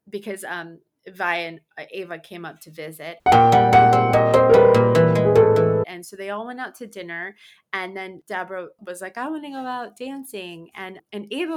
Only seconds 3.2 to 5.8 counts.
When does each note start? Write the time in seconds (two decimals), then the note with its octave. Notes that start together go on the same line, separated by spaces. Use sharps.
3.26 F#5
3.32 A#2 G5
3.52 G3 F#5
3.73 A#2 F#5
3.93 C4
4.13 A#2 D#5
4.34 C4 C5
4.49 A#4
4.54 G3 B4
4.74 A#2
4.95 E3
5.15 G#3
5.25 G#4
5.35 A2 A4
5.56 E3